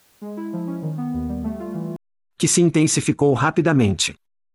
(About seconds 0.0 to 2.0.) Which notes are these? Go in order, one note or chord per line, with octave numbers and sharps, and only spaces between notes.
G#3
E4
F3
C#4
D#3
B3
D#2
G3
A3
F4
E3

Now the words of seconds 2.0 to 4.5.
Que se intensificou rapidamente.